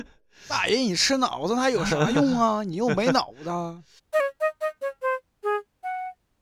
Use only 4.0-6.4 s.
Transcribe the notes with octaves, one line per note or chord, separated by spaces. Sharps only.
D#5
C#5
D#5
D#5
C#5
C5
G#4
F#5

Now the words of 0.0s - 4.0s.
大爷，你吃脑子它有啥用啊？你又没脑子。